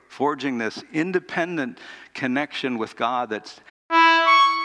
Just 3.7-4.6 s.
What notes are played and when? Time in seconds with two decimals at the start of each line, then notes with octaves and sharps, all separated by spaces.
3.92 E4
4.27 C#6